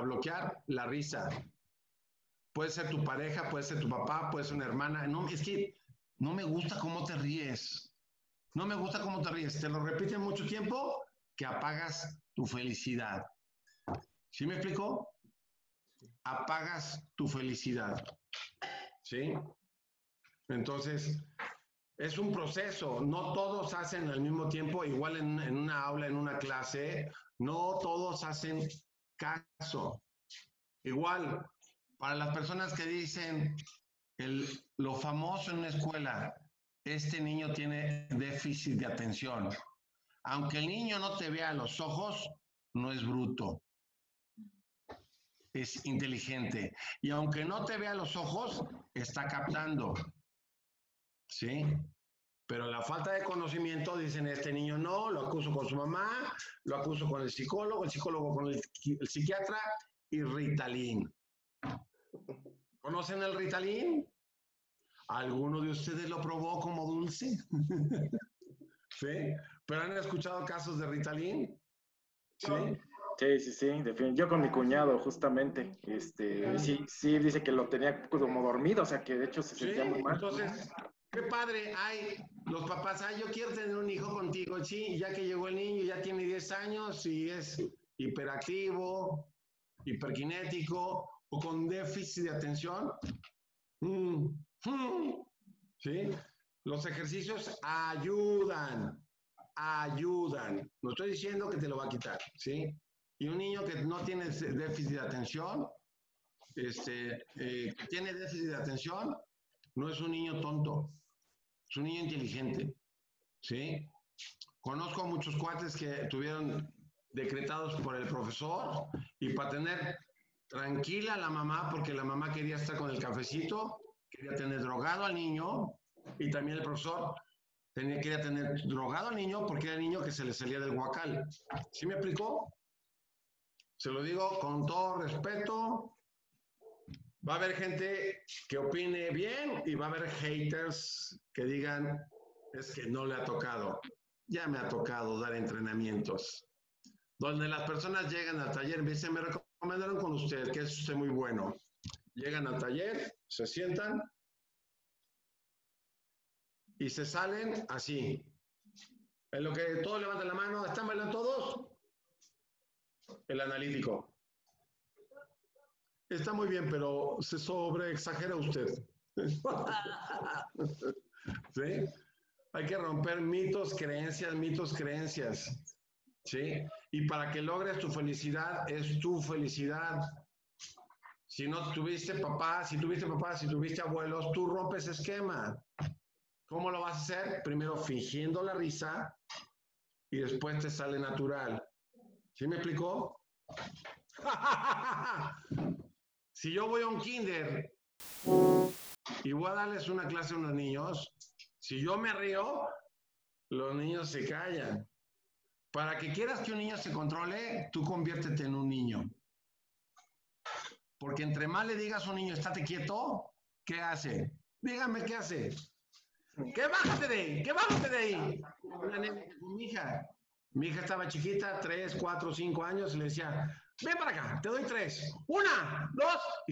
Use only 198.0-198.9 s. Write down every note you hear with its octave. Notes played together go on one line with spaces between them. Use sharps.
E2 D3 F#3 C4 F#4